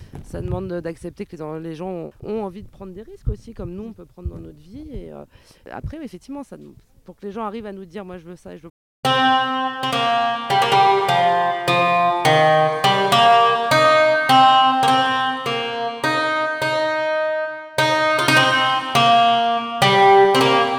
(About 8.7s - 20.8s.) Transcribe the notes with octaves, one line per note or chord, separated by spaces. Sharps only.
C4
C4
A#3
G3
A#3
G3
F3
F3
D#3
G3
A#3
D#4
C4
A#3
C4
A#3
D#4
D#4
D#4
F4
D#4
C4
A#3
G3
C4
A#3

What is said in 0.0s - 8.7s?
Ça demande d'accepter que les, gens ont, envie de prendre des risques aussi, comme nous on peut prendre dans notre vie. Et après, effectivement, ça, pour que les gens arrivent à nous dire moi je veux ça et je veux